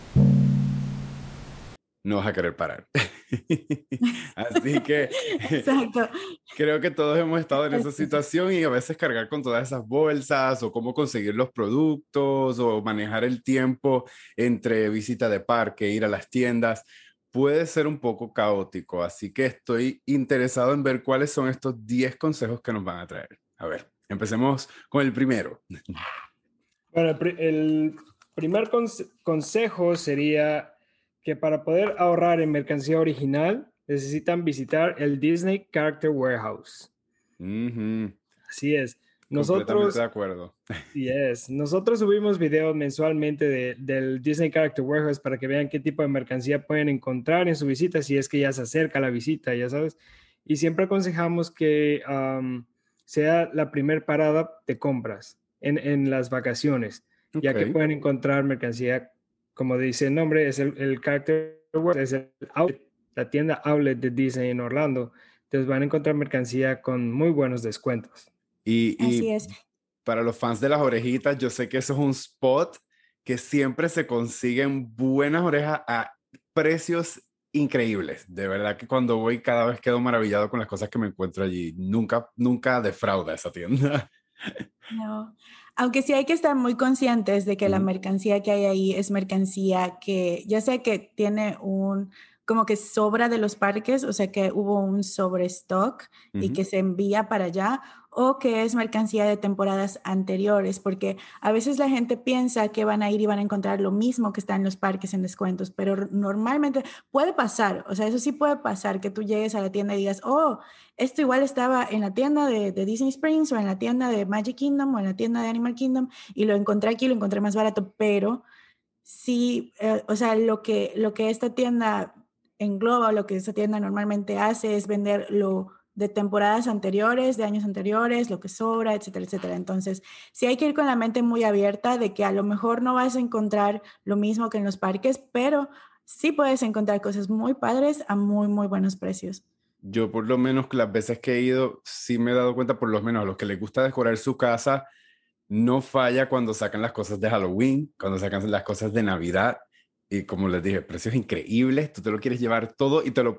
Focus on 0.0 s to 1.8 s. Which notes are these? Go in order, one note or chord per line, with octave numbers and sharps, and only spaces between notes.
C#3 G3 G#3 A#3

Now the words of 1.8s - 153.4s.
no vas a querer parar. Así que Exacto. creo que todos hemos estado en esa situación y a veces cargar con todas esas bolsas o cómo conseguir los productos o manejar el tiempo entre visita de parque, ir a las tiendas, puede ser un poco caótico. Así que estoy interesado en ver cuáles son estos 10 consejos que nos van a traer. A ver. Empecemos con el primero. Bueno, el primer consejo sería que para poder ahorrar en mercancía original necesitan visitar el Disney Character Warehouse. Así es. Nosotros, de acuerdo. Yes. Nosotros subimos videos mensualmente del Disney Character Warehouse para que vean qué tipo de mercancía pueden encontrar en su visita, si es que ya se acerca la visita, ya sabes. Y siempre aconsejamos que sea la primer parada de compras en, las vacaciones, ya que pueden encontrar mercancía, como dice el nombre, es el, el Character es el la tienda outlet de Disney en Orlando. Entonces van a encontrar mercancía con muy buenos descuentos. Y, y es. para los fans de las orejitas, yo sé que eso es un spot que siempre se consiguen buenas orejas a precios increíbles. De verdad que cuando voy cada vez quedo maravillado con las cosas que me encuentro allí. Nunca, nunca defrauda esa tienda. No, aunque sí hay que estar muy conscientes de que la mercancía que hay ahí es mercancía que ya sé que tiene un como que sobra de los parques, o sea que hubo un sobrestock y que se envía para allá, o que es mercancía de temporadas anteriores, porque a veces la gente piensa que van a ir y van a encontrar lo mismo que está en los parques en descuentos, pero normalmente puede pasar, o sea, eso sí puede pasar, que tú llegues a la tienda y digas, oh, esto igual estaba en la tienda de, Disney Springs o en la tienda de Magic Kingdom o en la tienda de Animal Kingdom y lo encontré aquí, lo encontré más barato, pero sí, eh, o sea, lo que, lo que esta tienda engloba lo que esa tienda normalmente hace es vender lo de temporadas anteriores, de años anteriores, lo que sobra, etcétera, etcétera. Entonces, sí hay que ir con la mente muy abierta de que a lo mejor no vas a encontrar lo mismo que en los parques, pero sí puedes encontrar cosas muy padres a muy, muy buenos precios. Yo por lo menos las veces que he ido, sí me he dado cuenta, por lo menos a los que les gusta decorar su casa, no falla cuando sacan las cosas de Halloween, cuando sacan las cosas de Navidad y como les dije, precios increíbles, tú te lo quieres llevar todo y te lo